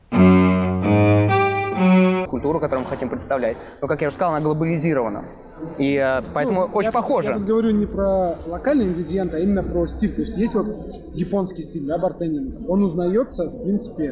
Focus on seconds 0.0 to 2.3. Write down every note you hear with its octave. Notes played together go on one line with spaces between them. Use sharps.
F#2
G#2
G4
F#3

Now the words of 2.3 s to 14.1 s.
культуру, которую мы хотим представлять. Но, как я уже сказал, она глобализирована. И э, поэтому ну, очень я похоже. Я тут говорю не про локальные ингредиенты, а именно про стиль. То есть есть вот японский стиль, да, бартендинга. Он узнается, в принципе,